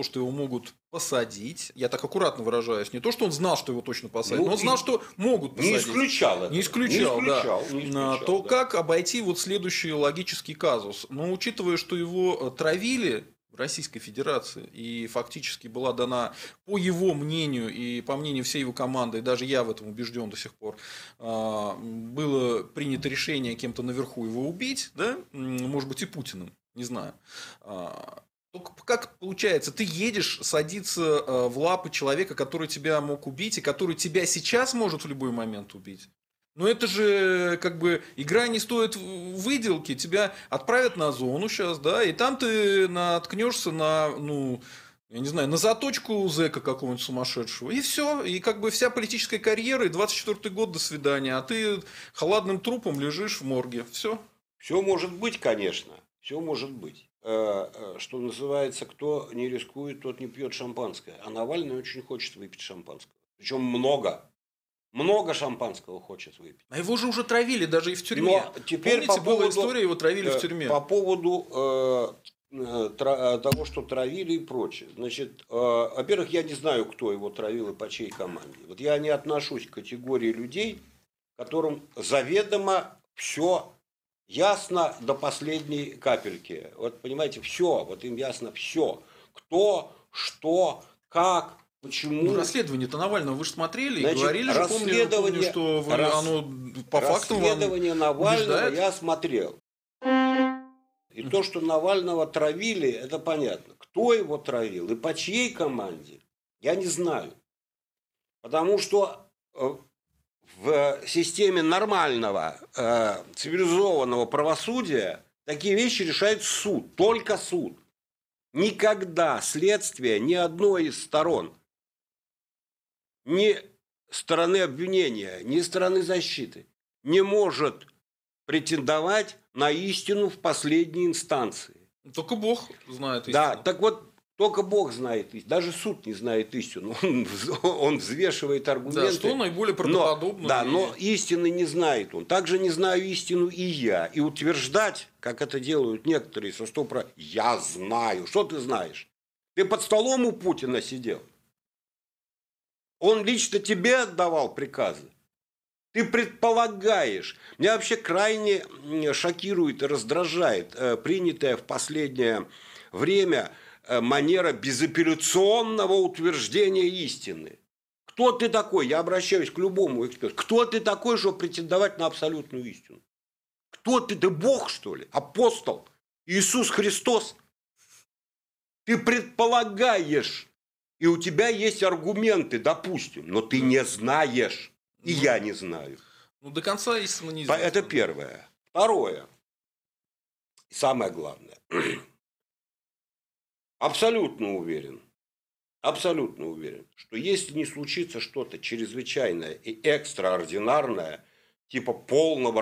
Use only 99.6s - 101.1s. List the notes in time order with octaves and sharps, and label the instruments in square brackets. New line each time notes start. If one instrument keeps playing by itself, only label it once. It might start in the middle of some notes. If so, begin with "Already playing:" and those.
[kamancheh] C4